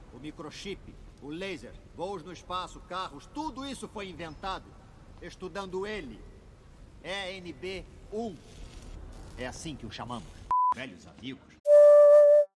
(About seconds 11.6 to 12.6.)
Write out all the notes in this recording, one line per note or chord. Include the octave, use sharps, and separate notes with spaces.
D5